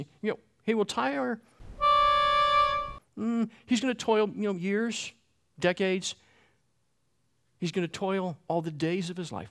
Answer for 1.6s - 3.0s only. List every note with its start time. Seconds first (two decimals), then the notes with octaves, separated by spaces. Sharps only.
1.81 C#5 D5